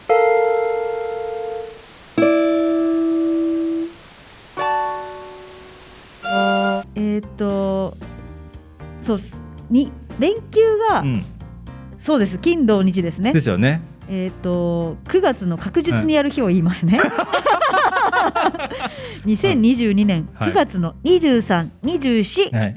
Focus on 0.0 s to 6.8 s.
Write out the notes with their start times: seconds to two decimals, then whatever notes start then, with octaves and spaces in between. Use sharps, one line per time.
0.09 A4 A#4 F5
2.18 E4 D5
4.57 F#4 D5 A5
6.26 G3 F5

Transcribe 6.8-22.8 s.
えっ、とそうっす。に連休が、うん。そうです。金土日ですね。ですよね。えっ、と9月の確実にやる日を言いますね、2022年はい。9月の23、24、はい。